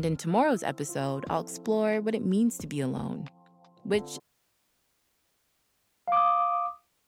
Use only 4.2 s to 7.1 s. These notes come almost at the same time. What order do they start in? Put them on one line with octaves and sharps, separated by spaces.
F5 D6 D#6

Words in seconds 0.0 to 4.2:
in tomorrow's episode, I'll explore what it means to be alone, which